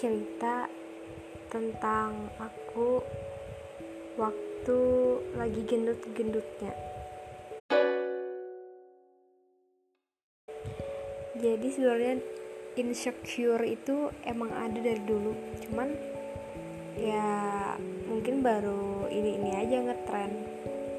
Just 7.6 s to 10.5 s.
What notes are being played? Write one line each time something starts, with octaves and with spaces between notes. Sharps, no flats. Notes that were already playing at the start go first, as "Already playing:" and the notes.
C#4 F#4 B4 D5